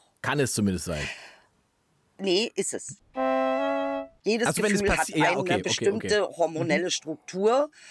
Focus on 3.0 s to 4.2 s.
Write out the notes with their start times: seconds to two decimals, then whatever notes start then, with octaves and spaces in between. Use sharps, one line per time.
3.17 C4 E5
3.58 C#4